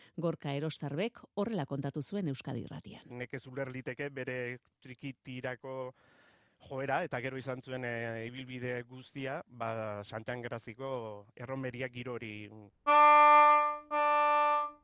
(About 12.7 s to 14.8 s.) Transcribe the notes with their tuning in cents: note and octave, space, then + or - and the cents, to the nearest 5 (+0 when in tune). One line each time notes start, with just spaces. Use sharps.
D4 +20
D4 +10